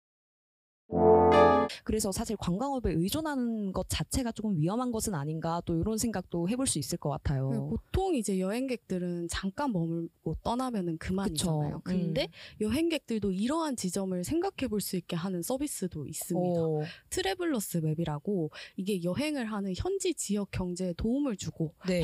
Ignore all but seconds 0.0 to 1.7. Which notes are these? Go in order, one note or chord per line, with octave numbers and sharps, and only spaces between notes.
F2 D3 A3 B3
G#4 D5